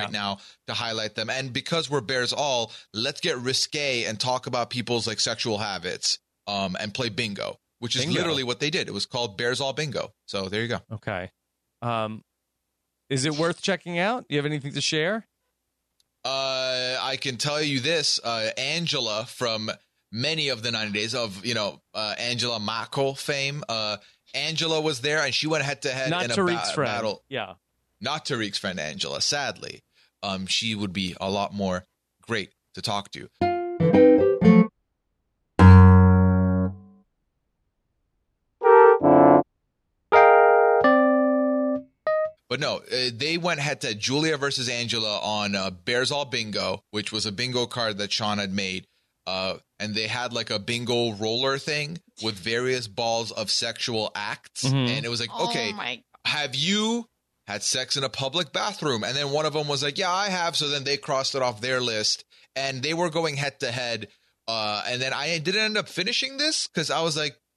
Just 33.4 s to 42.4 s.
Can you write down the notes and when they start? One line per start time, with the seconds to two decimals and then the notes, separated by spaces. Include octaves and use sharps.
33.41 F4
33.80 D3 E3
33.93 C4 D#4 B4 G5
34.18 G4 C5
34.41 F3 F#3 A3
35.59 F#2
38.63 G4 A4 A#4
39.02 F#2 D3 C4 D4 E4 F4
40.12 G#4 A#4 D#5 F5 G5
40.84 C4 D5
42.07 D#5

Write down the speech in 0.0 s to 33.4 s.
right now to highlight them. And because we're Bares All, let's get risque and talk about people's like sexual habits um, and play bingo, which is Bingo. literally what they did. It was called Bares All Bingo. So there you go. Okay. Um, is it worth checking out? Do you have anything to share? Uh, I can tell you this: uh, Angela from many of the 90 days of you know uh, Angela Mako fame. Uh, Angela was there, and she went head to head Not in a Tarik's ba- friend. battle. Yeah. Not Tarik's friend Angela. Sadly, um, she would be a lot more great to talk to.